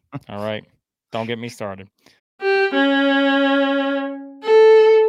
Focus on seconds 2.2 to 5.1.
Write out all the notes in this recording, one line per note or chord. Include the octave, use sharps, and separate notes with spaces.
G4
C#4
A4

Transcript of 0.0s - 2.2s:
All right, don't get me started.